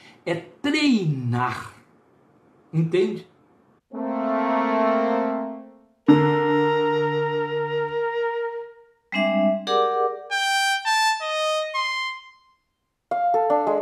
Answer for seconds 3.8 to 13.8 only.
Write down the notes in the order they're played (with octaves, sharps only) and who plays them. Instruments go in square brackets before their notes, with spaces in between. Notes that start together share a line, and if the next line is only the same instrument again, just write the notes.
[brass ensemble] A3 A#3 C4
[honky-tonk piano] D3 [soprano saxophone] A#4
[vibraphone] G3 G#3 C4 D4 E5
G4 G#4 A#4 D5 F#5 D6
[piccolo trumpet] G5
A5
D#5
C6
[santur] F5
A4
D4
G#3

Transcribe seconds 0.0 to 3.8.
é treinar. Entende?